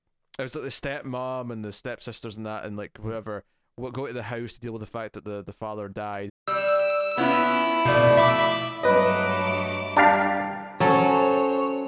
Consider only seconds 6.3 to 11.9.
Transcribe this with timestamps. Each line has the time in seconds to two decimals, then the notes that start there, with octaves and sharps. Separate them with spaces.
6.48 G3 E6
7.17 B3 C#4 E4 F4
7.85 B2 F3 A3 D5
8.17 E5 B5 D6
8.83 G2 F#3 A3 B4 D#5 D6
9.97 G3 D4 G4 F5
10.80 F#3 C#4 A4 C5 C#5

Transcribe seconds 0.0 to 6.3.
it was like the stepmom and the stepsisters and that and like whoever will go to the house to deal with the fact that the, the father died